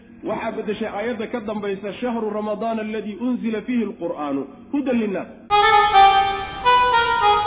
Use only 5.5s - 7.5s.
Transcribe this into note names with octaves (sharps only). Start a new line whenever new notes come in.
G#4
A4
G#4
G4
B4
A#4
G#4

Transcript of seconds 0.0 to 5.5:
Waxaa bedeshay aayadda ka dambaysa shahru ramadaan aladii unzila fiihi alqur'aanu hudan linnaas.